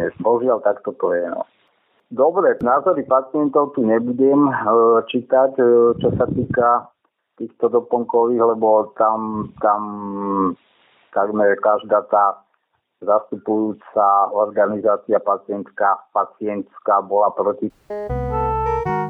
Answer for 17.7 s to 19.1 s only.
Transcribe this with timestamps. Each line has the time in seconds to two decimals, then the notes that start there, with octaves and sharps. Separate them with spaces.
17.90 G#3
18.09 C2 C3 G#3 B3
18.31 A4
18.66 A#4
18.86 D#3 G#3 F#4 A#4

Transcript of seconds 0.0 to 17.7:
požiaľ, tak toto je. No. Dobre, názory pacientov tu nebudem e, čítať, e, čo sa týka týchto doplnkových, lebo tam, tam takmer každá tá zastupujúca organizácia pacientka, pacientská bola proti